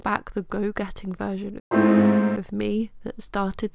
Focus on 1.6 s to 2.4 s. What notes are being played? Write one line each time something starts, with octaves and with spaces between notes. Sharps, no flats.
G#2 A3 C4 E4 C5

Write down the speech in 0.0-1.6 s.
back the go getting version